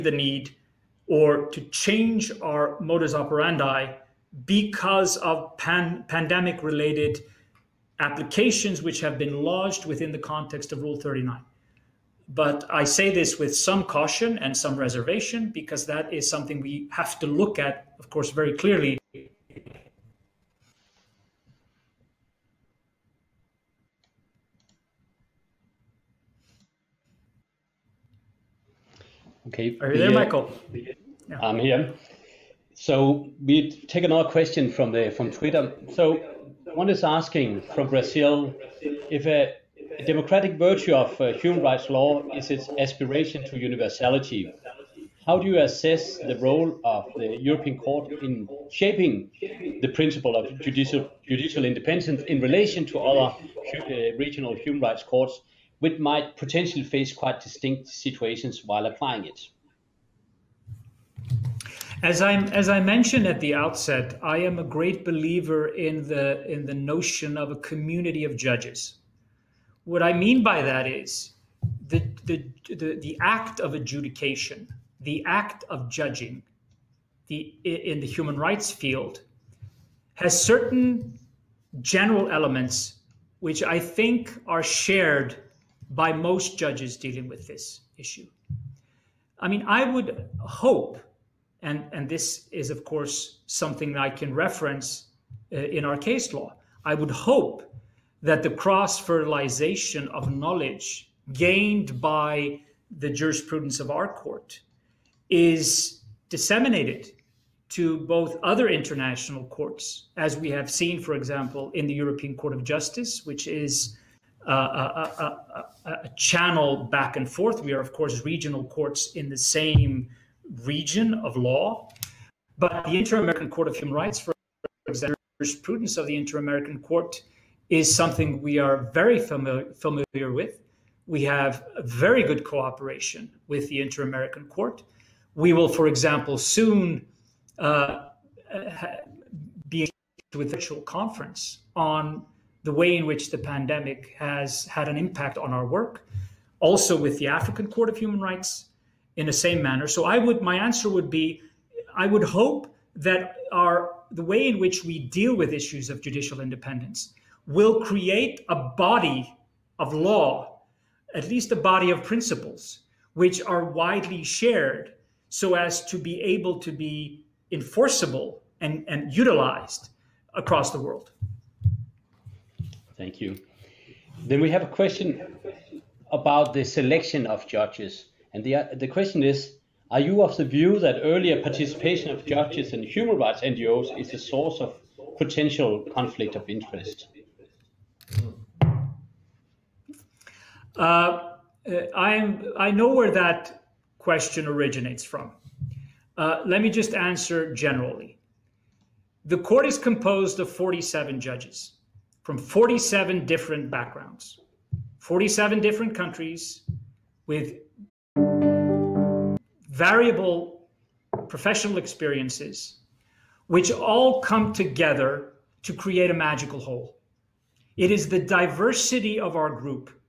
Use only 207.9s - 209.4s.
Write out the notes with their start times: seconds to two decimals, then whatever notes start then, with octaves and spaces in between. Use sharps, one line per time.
208.16 G2 D3 D4
208.42 D4
208.69 G4
208.95 G2 D3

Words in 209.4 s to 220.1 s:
variable professional experiences, which all come together to create a magical whole. It is the diversity of our group